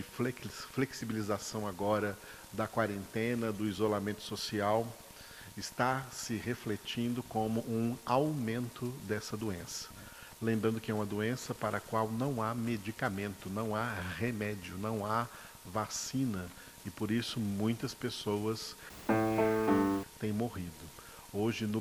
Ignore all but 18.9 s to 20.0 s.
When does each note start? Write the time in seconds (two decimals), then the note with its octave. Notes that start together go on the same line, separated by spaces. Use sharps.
19.09 A2
19.38 A3
19.67 G2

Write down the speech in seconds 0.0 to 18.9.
flexibilização agora da quarentena, do isolamento social, está se refletindo como um aumento dessa doença. Lembrando que é uma doença para a qual não há medicamento, não há remédio, não há vacina e por isso muitas pessoas